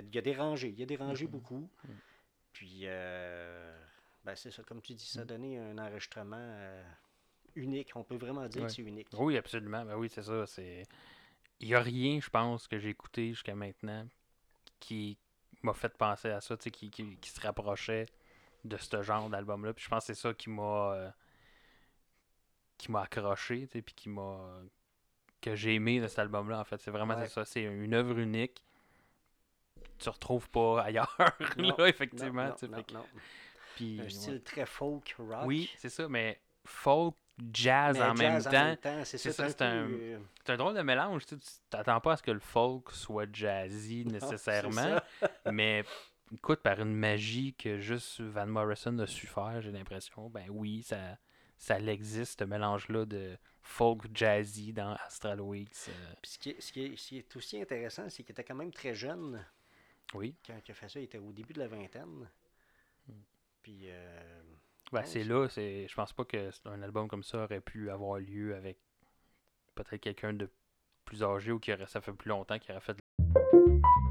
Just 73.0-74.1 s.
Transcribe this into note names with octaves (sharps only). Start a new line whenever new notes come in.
E2
C5
F4
D2
B5
C2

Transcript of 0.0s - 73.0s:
a, il a dérangé. Il a dérangé Mhm. beaucoup. Puis, euh, ben c'est ça, comme tu dis, ça a donné un enregistrement euh, unique. On peut vraiment dire que c'est unique. Oui, absolument. Ben oui, c'est ça. C'est... Il n'y a rien, je pense, que j'ai écouté jusqu'à maintenant qui m'a fait penser à ça, tu sais, qui, qui, qui se rapprochait de ce genre d'album-là. Puis je pense que c'est ça qui m'a euh, qui m'a accroché, tu sais, puis qui m'a que j'ai aimé de cet album-là, en fait. C'est vraiment Ouais. ça. C'est une œuvre unique. Tu retrouves pas ailleurs, Non, là, effectivement. Non, non, fait puis, Un ouais. style très folk rock. Oui, c'est ça, mais folk, jazz, mais en, jazz même temps. C'est ça, c'est un, euh, un drôle de mélange. Tu t'attends pas à ce que le folk soit jazzy nécessairement, mais écoute, par une magie que juste Van Morrison a su faire, j'ai l'impression, ben oui, ça, ça existe, ce mélange-là de folk jazzy dans Astral Weeks. euh, Puis ce qui, est, ce, qui est, ce qui est aussi intéressant, c'est qu'il était quand même très jeune oui, quand il a fait ça. Il était au début de la vingtaine. Puis, euh, ben, c'est là, c'est, je pense pas que c'est- un album comme ça aurait pu avoir lieu avec peut-être quelqu'un de plus âgé ou qui aurait, ça fait plus longtemps qu'il aurait fait de